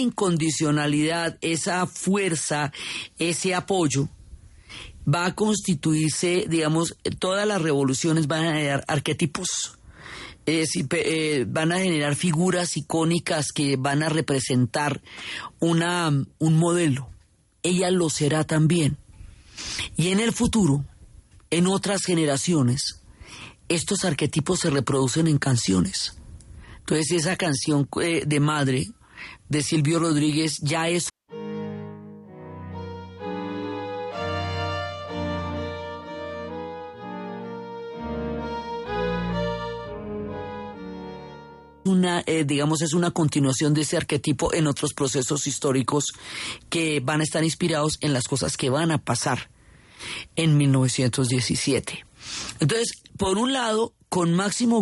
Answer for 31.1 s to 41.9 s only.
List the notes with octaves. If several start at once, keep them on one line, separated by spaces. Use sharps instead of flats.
G#2 D#3 G#3 A#4
F#2 D#3 F#3 B3
A#4
G#2 F#3 D4 G#4 B4
F#2 D#3 A#3 D#4 D5 F5
F2 D3 F3 A#3 D4 A#4 D5
A#4 D5
F2 F3 A#3 D#4 A#4 D5
G#4 B4
A#2 F#3 A#3 D4 G#4
A#4
D2 D3 F3 A#3 D#4
A#4
A#1 A#2 F3 G#4 B4
A#4 D5
G#1 F#2 D3 G#3
G#4 B4
D2 D3 F#3 D4 A#4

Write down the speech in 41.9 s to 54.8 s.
una, eh, digamos, es una continuación de ese arquetipo en otros procesos históricos que van a estar inspirados en las cosas que van a pasar en 1917. Entonces, por un lado, con Máximo